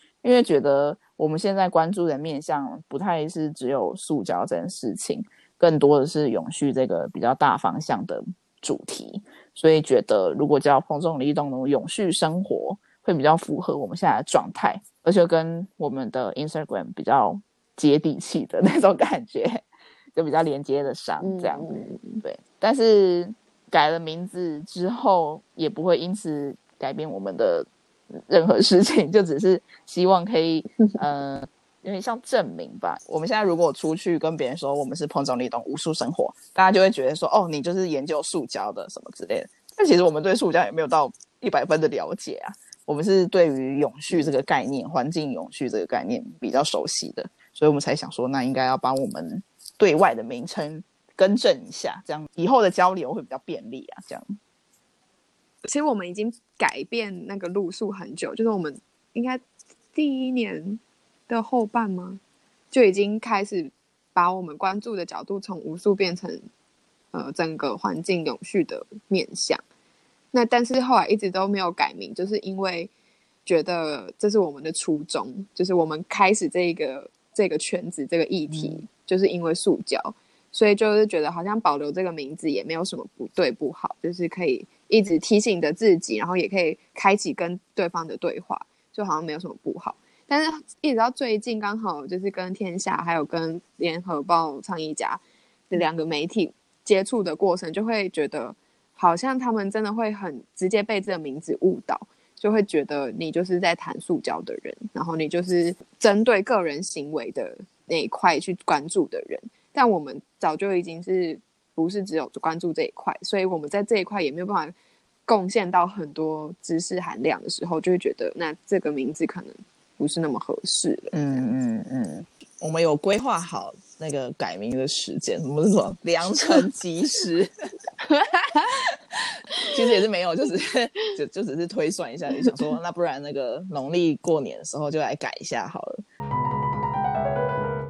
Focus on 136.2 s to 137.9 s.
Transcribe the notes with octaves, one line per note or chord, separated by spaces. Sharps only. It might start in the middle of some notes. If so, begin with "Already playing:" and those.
Already playing: C#2 A#5
B2 B5
A#5
C#2 B5
B5
C#2 B5
A#5
C#2 G5
F#5
C#2 E5
C#5
A#3 B4
B4
C#2
A#4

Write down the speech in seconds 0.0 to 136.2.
因为觉得我们现在关注的面向不太是只有塑胶这件事情，更多的是永续这个比较大方向的主题，所以觉得如果叫彭总、李董的永续生活。会比较符合我们现在的状态，而且跟我们的 Instagram 比较 接地气的 那种感觉，就比较连接的上嗯这样。嗯对，但是改了名字之后，也不会因此改变我们的任何事情，就只是希望可以，呃，有点像证明吧。我们现在如果出去跟别人说我们是碰撞力动无数生活，大家就会觉得说，哦，你就是研究塑胶的什么之类的。但其实我们对塑胶也没有到一百分的了解啊。我们是对于永续这个概念、环境永续这个概念比较熟悉的，所以我们才想说，那应该要把我们对外的名称更正一下，这样以后的交流会比较便利啊。这样，其实我们已经改变那个路数很久，就是我们应该第一年的后半吗，就已经开始把我们关注的角度从无数变成呃整个环境永续的面向。那但是后来一直都没有改名，就是因为觉得这是我们的初衷，就是我们开始这个这个圈子这个议题，就是因为塑胶，所以就是觉得好像保留这个名字也没有什么不对不好，就是可以一直提醒着自己，然后也可以开启跟对方的对话，就好像没有什么不好。但是一直到最近，刚好就是跟天下还有跟联合报、倡议家这两个媒体接触的过程，就会觉得好像他们真的会很直接被这个名字误导，就会觉得你就是在谈塑胶的人，然后你就是针对个人行为的那一块去关注的人。但我们早就已经是不是只有关注这一块，所以我们在这一块也没有办法贡献到很多知识含量的时候，就会觉得那这个名字可能不是那么合适了。嗯嗯嗯，我们有规划好那个改名的时间，我们是说良辰吉时。其实也是没有，就只是就就只是推算一下，就想说，那不然那个农历过年的时候就来改一下好了。